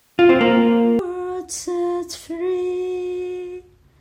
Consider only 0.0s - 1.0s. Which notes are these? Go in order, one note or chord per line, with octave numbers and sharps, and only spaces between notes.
F4
C4
A#3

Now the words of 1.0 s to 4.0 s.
set free,